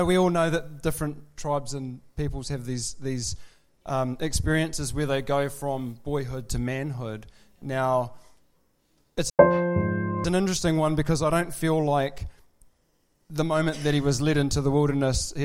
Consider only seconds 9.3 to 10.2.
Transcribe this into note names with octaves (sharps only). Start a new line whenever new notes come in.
F3 C5
G#2